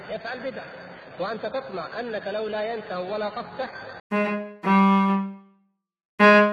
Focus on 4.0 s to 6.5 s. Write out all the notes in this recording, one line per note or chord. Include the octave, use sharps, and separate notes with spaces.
G#3
G3
G#3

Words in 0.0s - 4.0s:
يفعل بدعة. وأنت تطمع أنك لو لا ينته ولا قصته